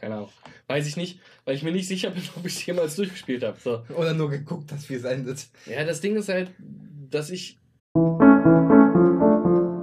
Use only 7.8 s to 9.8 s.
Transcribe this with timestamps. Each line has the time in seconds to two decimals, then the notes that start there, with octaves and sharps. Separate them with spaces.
7.95 E3
8.20 A3 C#4
8.45 E3
8.70 A3 C#4
8.95 F3
9.20 A3 D4
9.45 F3